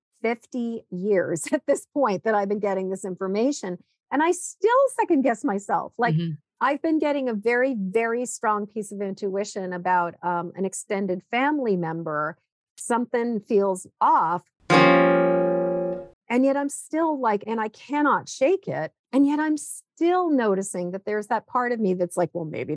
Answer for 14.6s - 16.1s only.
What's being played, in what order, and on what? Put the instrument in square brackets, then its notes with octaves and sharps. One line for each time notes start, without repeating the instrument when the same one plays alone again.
[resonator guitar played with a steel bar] F3 G3 A#3 C#4